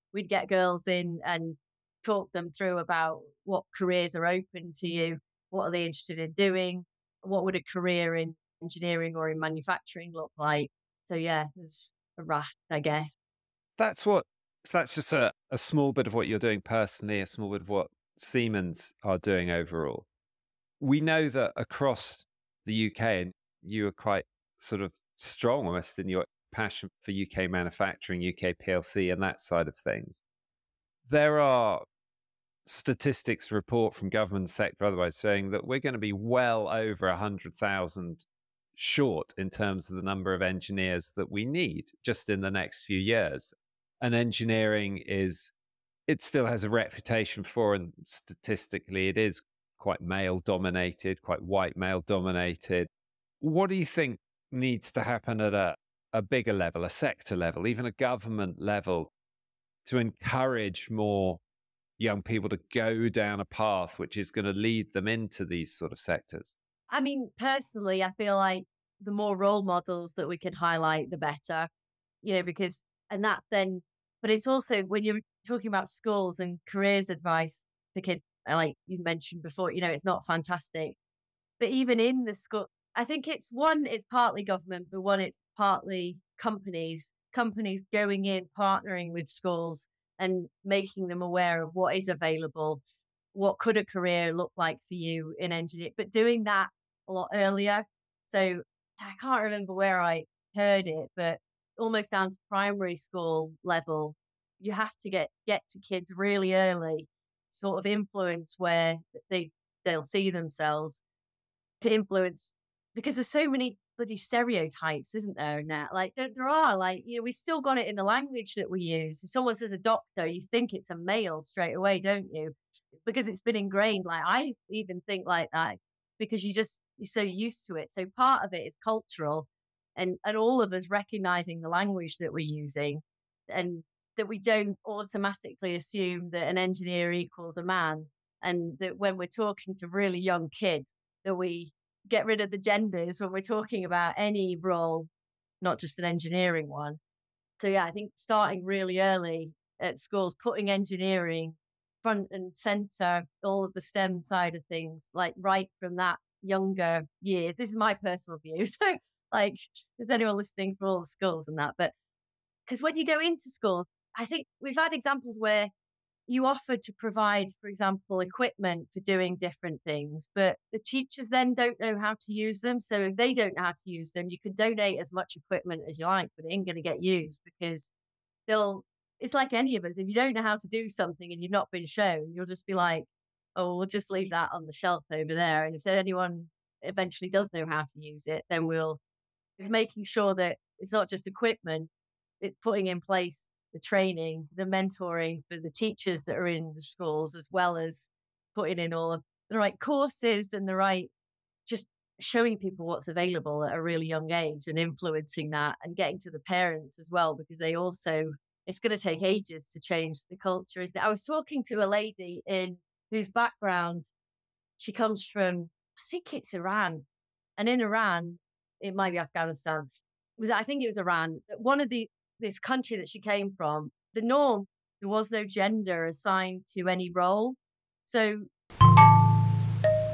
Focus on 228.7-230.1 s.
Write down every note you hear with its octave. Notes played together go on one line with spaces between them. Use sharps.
A2 C#3 E3 C6
A5 D6 C#7
D#5